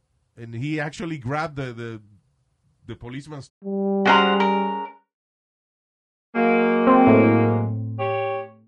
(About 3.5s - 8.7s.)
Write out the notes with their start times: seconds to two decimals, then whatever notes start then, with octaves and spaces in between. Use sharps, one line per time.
3.65 G3
4.05 G#3 C#4 F#4 C5 F#5 A#5
4.40 A#4
6.35 F#3 G#3 A#3
6.87 C4
7.07 A2
7.99 G4 C#5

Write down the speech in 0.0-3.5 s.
and he actually grabbed the, the, the policeman's